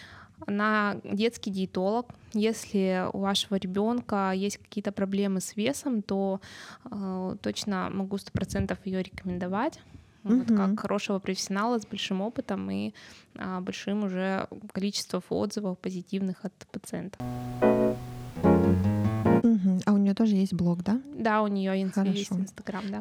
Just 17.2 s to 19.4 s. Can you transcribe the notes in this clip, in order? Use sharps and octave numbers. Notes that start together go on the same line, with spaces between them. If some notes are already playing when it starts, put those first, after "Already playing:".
Already playing: B2
A3 C#4 F#4 B4 D#5
E2
F2 F3 G#3 C#4 F4 A#4
F#2
G#2
A2
A#2 F3 G#3 C#4 F4 A#4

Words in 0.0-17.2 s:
Она детский диетолог. Если у вашего ребенка есть какие-то проблемы с весом, то э, точно могу сто процентов ее рекомендовать. Вот, как хорошего профессионала с большим опытом и а, большим уже количеством отзывов позитивных от пациентов.